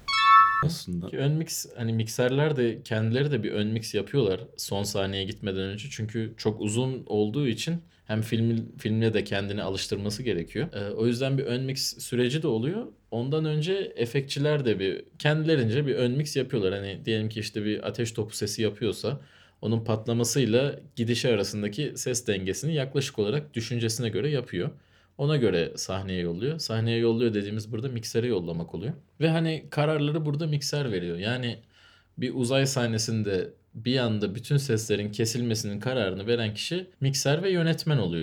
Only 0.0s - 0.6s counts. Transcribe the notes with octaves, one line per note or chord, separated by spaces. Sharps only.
C#6 E6 A6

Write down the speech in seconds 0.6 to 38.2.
aslında. ki ön mix hani mikserler de kendileri de bir ön mix yapıyorlar son sahneye gitmeden önce. Çünkü çok uzun olduğu için hem film filmle de kendini alıştırması gerekiyor. Ee, o yüzden bir ön mix süreci de oluyor. Ondan önce efektçiler de bir kendilerince bir ön mix yapıyorlar. Hani diyelim ki işte bir ateş topu sesi yapıyorsa onun patlamasıyla gidişi arasındaki ses dengesini yaklaşık olarak düşüncesine göre yapıyor. Ona göre sahneye yolluyor. Sahneye yolluyor dediğimiz burada miksere yollamak oluyor. Ve hani kararları burada mikser veriyor. Yani bir uzay sahnesinde bir anda bütün seslerin kesilmesinin kararını veren kişi mikser ve yönetmen oluyor